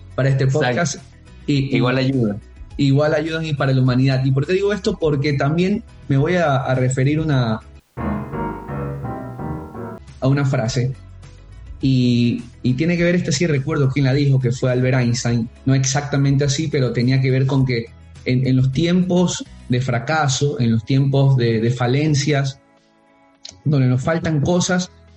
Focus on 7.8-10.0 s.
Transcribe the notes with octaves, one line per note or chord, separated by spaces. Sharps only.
E1 D#2 C#3 E3 G#3
G#1 G#2 D#3 F#3 A#3
C#2 C#3 F#3 B3 D4
B1 B2 G3 C4 E4
F1 D#2 D#3 G3
A2 F#3 A#3